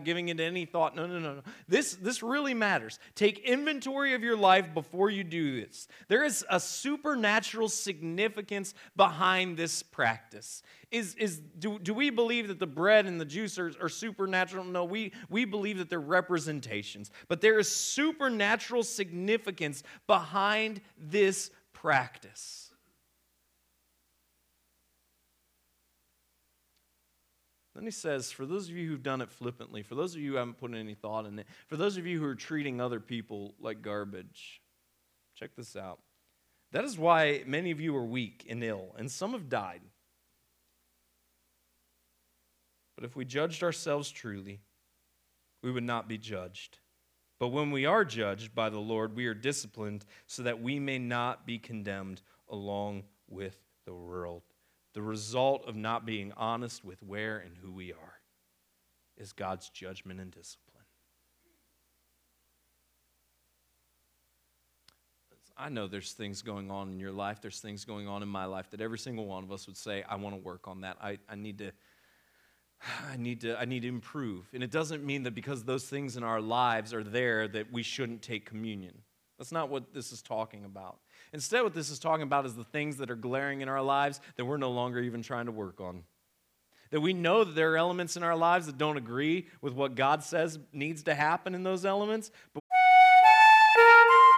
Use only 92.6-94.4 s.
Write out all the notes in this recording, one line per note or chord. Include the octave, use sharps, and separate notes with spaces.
F#5
A5
A#4
C6